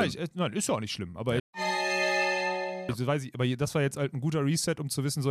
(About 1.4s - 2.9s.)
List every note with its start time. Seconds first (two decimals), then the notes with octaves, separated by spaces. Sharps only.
1.57 F#3 D#5 G#5 A5 C7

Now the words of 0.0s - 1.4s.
Ich, äh, nein, ist ja auch nicht schlimm. Aber, Ja.